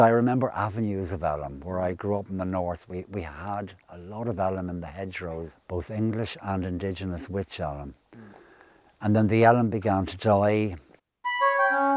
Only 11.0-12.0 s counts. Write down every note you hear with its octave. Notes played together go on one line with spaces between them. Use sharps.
B5
C#5
G5
C#4